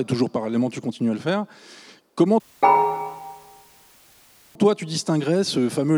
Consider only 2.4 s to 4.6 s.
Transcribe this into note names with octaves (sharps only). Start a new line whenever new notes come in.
G#4 G5 A#5 B5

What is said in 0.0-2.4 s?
et toujours parallèlement tu continues à le faire. Comment